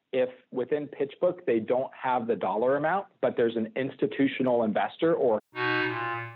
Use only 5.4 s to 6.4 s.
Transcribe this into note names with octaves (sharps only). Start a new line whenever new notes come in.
B2 D#4 F#4
A#2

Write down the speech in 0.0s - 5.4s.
if within PitchBook they don't have the dollar amount, but there's an institutional investor or